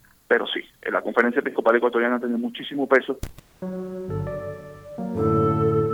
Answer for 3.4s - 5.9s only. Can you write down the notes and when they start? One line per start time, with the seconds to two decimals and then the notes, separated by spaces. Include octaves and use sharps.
3.62 F#3
4.08 G1 A4
4.27 D5
4.98 F#3 A#3
5.15 F#2 A2 D3 A4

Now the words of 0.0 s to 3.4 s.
Pero sí, en la conferencia episcopal ecuatoriana tiene muchísimo peso